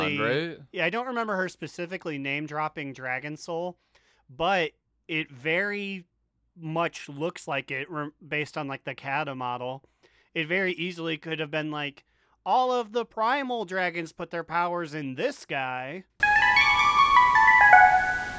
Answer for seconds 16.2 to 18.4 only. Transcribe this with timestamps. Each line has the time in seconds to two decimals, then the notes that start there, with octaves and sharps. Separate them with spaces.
16.23 G#5
16.36 A5
16.42 B5
16.56 C#6
16.61 D6
16.79 D6
16.99 C#6
17.16 B5
17.35 A5
17.47 B5
17.61 G#5
17.73 F#5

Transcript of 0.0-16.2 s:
Galakrond, right Yeah, I don't remember her specifically name dropping Dragon Soul, but it very much looks like it re- based on like the Cata model. It very easily could have been like all of the primal dragons put their powers in this guy.